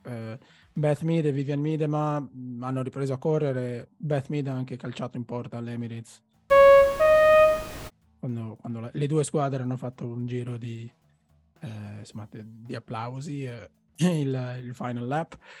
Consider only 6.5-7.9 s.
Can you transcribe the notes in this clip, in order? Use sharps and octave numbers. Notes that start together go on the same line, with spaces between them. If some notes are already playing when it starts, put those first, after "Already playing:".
Already playing: C#5
D#5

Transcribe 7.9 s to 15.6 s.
quando, quando la, le due squadre hanno fatto un giro di, eh, insomma, di applausi. Eh, il, il, final lap,